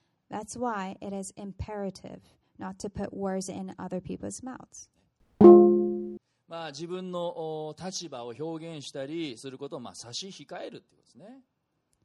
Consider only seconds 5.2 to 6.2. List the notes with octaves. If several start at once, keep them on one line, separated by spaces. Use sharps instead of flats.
G#3 F4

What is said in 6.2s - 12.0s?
まあ自分のお立場を表現したりすることをまあ差し控えるっていうことですね